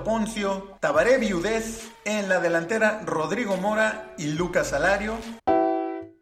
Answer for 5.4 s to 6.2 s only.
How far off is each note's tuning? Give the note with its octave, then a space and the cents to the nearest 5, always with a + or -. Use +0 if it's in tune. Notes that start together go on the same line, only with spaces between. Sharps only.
E4 +0 G4 -45 B4 +0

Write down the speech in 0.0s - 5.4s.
Poncio, Tabaré Viudez, en la delantera Rodrigo Mora y Lucas Salario.